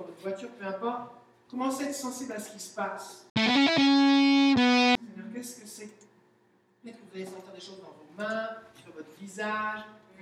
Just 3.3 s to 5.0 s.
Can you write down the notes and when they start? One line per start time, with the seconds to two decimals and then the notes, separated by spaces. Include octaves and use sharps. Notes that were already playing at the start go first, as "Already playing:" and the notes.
3.37 A3
3.46 B3
3.55 C#4
3.66 E4
3.77 C#4
4.57 B3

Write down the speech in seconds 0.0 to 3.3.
votre voiture, peu importe, commencez à être sensible à ce qui se passe?